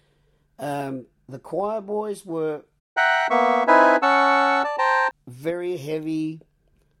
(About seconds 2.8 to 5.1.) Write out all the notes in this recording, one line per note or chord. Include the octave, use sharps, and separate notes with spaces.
E5 F#5 G5 A#5 F#6
A#3 B3 E5 C#6
C4 D#4 E4 B4 E5 G#5
C#4 F#5 A5 C#6 E6
D5 A5
C5 G5 A5 A#5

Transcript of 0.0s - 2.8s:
the Choirboys were